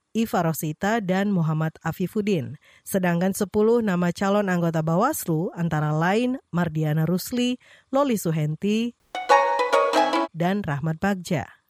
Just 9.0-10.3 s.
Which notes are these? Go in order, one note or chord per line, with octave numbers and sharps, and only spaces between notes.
F#5
B4 C#5 G#5 A#5
B4
A#4 C#5 D#5
D#3 C4 E5 G#5
C#4 E4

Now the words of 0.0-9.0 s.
Iva Rosita, dan Muhammad Afifuddin. Sedangkan 10 nama calon anggota Bawaslu antara lain Mardiana Rusli, Loli Suhenti,